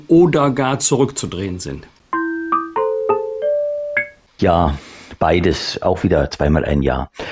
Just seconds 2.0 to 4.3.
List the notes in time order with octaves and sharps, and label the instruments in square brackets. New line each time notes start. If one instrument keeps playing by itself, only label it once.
[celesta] E4 G6 [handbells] C6
[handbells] D6 D#6
[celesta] A4 C5 [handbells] A#5 C6
[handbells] G#4 A5
[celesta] D5
[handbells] G#6 C7 C#7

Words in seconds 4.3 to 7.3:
Ja, beides, auch wieder zweimal ein Jahr.